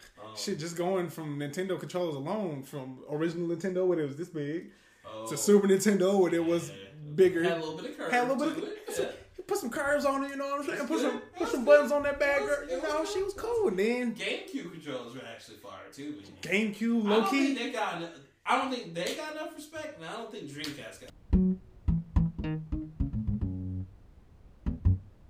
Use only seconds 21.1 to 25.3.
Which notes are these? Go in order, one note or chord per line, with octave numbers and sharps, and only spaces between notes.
F#3
E3
E3
E3
D#3
D#3
C#3
A2
G#2
F#2
E2
F#2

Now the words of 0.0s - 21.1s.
Um, Shit, just going from Nintendo controllers alone, from original Nintendo when it was this big oh, to Super Nintendo when it was yeah. bigger. Had a little bit of curve. Had a little bit of- it. Yeah. Put some curves on it, you know what I'm saying? Put some put That's some good. buttons on that bad girl. You know, she was cool. Then GameCube controllers were actually fire too, man. GameCube, low key. they got. I don't think they got enough respect, and I don't think Dreamcast got.